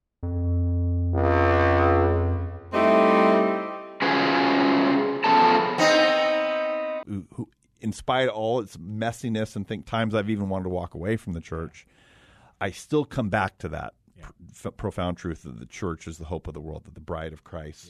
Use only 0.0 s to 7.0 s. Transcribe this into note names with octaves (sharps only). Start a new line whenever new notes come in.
F2
C#2
G3 A3 C4 D#4 E4 G4
C#4 F4 F#4 G#4 B4 C5
C#3 F3 B3 A4 A5
B3 C4 D#4